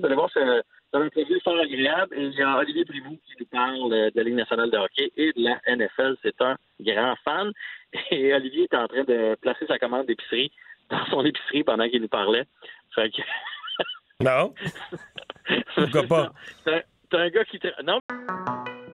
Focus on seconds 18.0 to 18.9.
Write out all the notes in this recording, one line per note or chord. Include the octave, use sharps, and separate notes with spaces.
B3
F#3
B2
B4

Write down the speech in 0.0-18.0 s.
Vous allez voir, c'est un entrevue fort agréable. Et il y a Olivier Primoux qui nous parle euh, de la Ligue nationale de hockey et de la NFL. C'est un grand fan. Et Olivier est en train de placer sa commande d'épicerie dans son épicerie pendant qu'il nous parlait. Fait que Non. Pourquoi pas? C'est un- gars qui tra- non